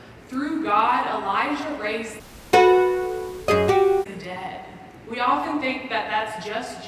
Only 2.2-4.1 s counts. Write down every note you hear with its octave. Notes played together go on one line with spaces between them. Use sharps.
F#4 A4 B4
F#2 G#4 D#5
F#4 G4